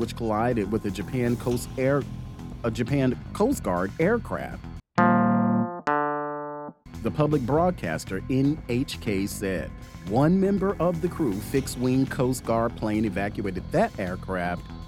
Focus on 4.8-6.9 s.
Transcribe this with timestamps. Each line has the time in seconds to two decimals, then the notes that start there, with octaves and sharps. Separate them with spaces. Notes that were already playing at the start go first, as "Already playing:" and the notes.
4.98 A#2 F3 G3 A#3
5.87 D3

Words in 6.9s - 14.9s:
The public broadcaster NHK said one member of the crew, fixed wing Coast Guard plane, evacuated that aircraft,